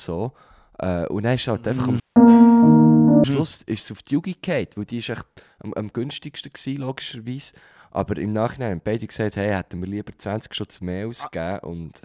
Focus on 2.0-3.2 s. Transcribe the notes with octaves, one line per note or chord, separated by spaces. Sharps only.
A#3
D#3
D4